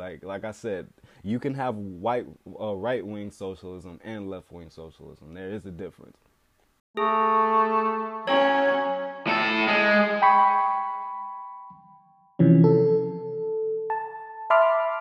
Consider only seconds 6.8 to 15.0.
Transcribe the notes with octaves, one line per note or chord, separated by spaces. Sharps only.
A3 G#4
F#3 C#4 C#5
A2 A4
G#3
G5 B5 C#6
C3 E3 F3 C#4
A4
A5
E5 A5 B5 C6 D6 F6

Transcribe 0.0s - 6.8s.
Like, like I said, you can have white, uh, right wing socialism and left wing socialism. There is a difference.